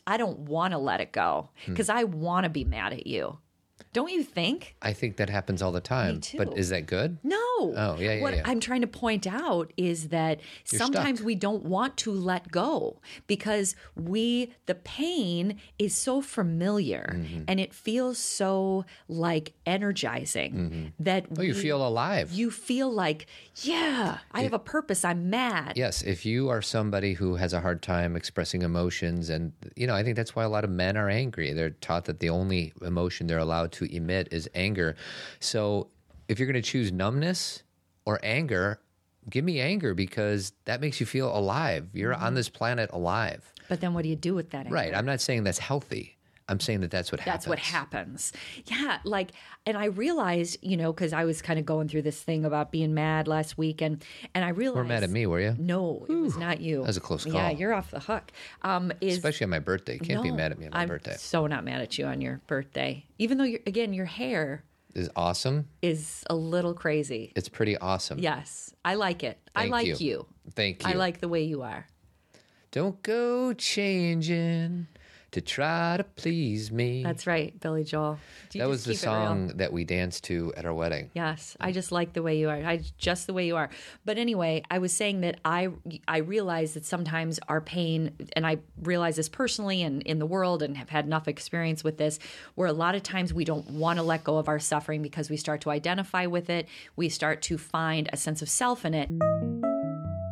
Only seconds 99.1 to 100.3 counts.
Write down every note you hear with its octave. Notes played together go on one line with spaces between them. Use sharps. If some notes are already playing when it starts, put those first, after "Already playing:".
Already playing: E3
G#2 D#5
A#3
C#4 E5
D#3
F#2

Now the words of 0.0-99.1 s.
I don't want to let it go Hmm. because I want to be mad at you. Don't you think? I think that happens all the time. too. But is that good? No. Oh, yeah, yeah, What yeah. I'm trying to point out is that You're sometimes stuck. we don't want to let go because we, the pain is so familiar Mm-hmm. and it feels so like energizing that Oh, you we- feel alive. you feel like, yeah, I have a purpose. I'm mad. Yes, if you are somebody who has a hard time expressing emotions, and you know, I think that's why a lot of men are angry. They're taught that the only emotion they're allowed to emit is anger. So, if you're going to choose numbness or anger, give me anger because that makes you feel alive. You're Mm-hmm. on this planet alive, But then what do you do with that? right? I'm not saying that's healthy. I'm saying that that's what happens. That's what happens. Yeah, like, and I realized, you know, because I was kind of going through this thing about being mad last week, and and I realized We're mad at me, were you? No, it was not you. That was a close call. Yeah, you're off the hook. Um, is Especially on my birthday. You can't be mad at me on my I'm birthday. So not mad at you on your birthday, even though you're again your hair Is awesome. is a little crazy. It's pretty awesome. Yes, I like it. I like you. you. Thank you. I like the way you are. Don't go changing to try to please me. That's right, Billy Joel. That was the keep it real? song that we danced to at our wedding. Yes, I just like the way you are. I just the way you are. But anyway, I was saying that I I realize that sometimes our pain, and I realize this personally and in the world, and have had enough experience with this, where a lot of times we don't want to let go of our suffering because we start to identify with it. We start to find a sense of self in it.